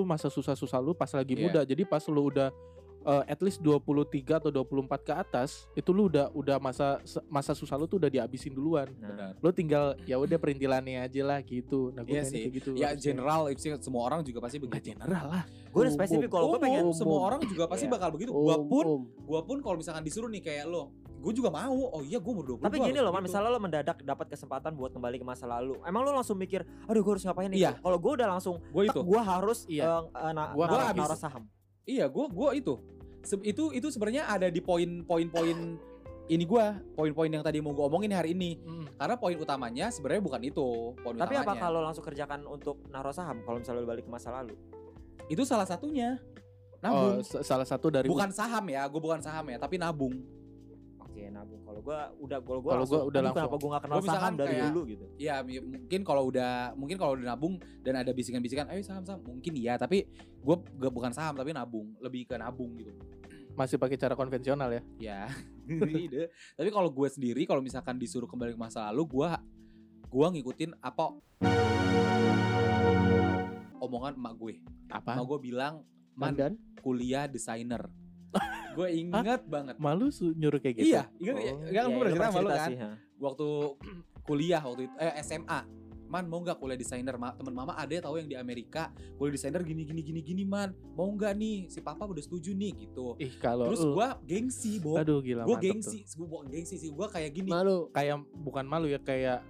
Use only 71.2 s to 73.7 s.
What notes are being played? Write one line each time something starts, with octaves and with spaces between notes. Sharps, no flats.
F#2 A2 A#4 F#5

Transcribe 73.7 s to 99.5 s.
omongan emak gue. apa Emak gue bilang, "Man, Mandan. kuliah desainer." gue inget banget. Malu su- nyuruh kayak gitu. Iya, ingat Oh, ya, iya, gue pernah cerita pernah sama lu cerita kan. sih, ha. Waktu kuliah waktu itu eh SMA. Man mau nggak kuliah desainer? Ma, temen mama ada tahu yang di Amerika kuliah desainer gini gini gini gini man. Mau nggak nih? Si papa udah setuju nih gitu. Ih kalau Terus gua gengsi, Bo. aduh gila Gue gengsi, gue bukan gengsi sih. Gue kayak gini. Malu. kayak bukan malu ya kayak